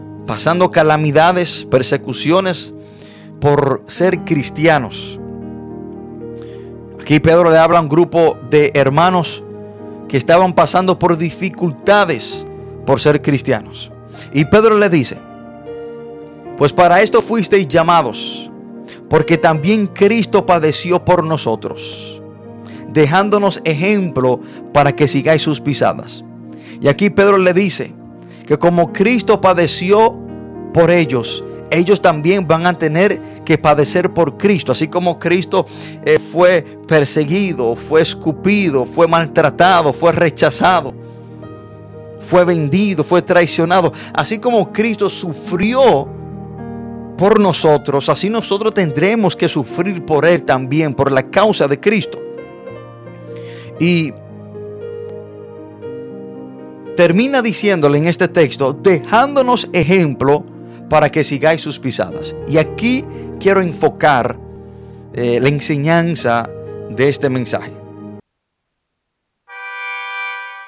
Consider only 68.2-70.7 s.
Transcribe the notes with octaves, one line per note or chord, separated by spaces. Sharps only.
B4 C#5 G5 D6